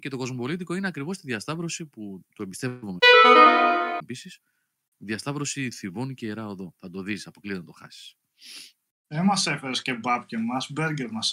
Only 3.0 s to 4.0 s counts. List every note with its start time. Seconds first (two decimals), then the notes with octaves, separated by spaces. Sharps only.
3.03 B4
3.13 A4
3.24 B3
3.35 D#4
3.46 F4